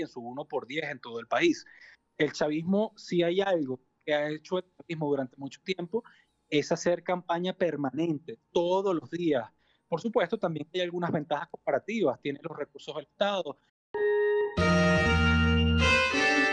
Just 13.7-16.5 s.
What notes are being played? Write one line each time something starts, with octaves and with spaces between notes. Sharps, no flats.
G#4 A#5
F2 D#3 F3 A#4 D#5
E2 A#3 F6
B4 C5
C#4 D4 G4 A4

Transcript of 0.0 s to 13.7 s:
en su 1 por 10 en todo el país. El chavismo, si hay algo que ha hecho el chavismo durante mucho tiempo, es hacer campaña permanente todos los días. Por supuesto, también hay algunas ventajas comparativas. Tienes los recursos del Estado,